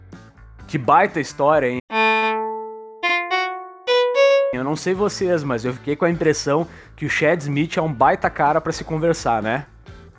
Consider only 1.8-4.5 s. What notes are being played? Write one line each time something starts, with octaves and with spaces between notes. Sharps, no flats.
A3
F4
F#4
B4
C#5